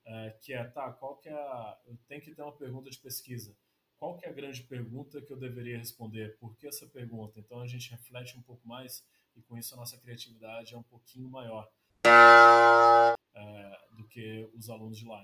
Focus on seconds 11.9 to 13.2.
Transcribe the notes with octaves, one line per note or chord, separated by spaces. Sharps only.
A#2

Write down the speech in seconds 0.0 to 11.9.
que é, tá, qual que é a... Eu tenho que ter uma pergunta de pesquisa qual que é a grande pergunta que eu deveria responder? Por que essa pergunta? Então a gente reflete um pouco mais e com isso a nossa criatividade é um pouquinho maior